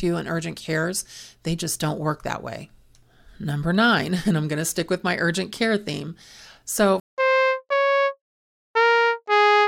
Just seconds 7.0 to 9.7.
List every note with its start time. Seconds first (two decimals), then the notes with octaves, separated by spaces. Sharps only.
7.19 C5
7.71 C#5
8.76 A#4
9.30 G#4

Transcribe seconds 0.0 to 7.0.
to and urgent cares, they just don't work that way. Number nine, and I'm going to stick with my urgent care theme. So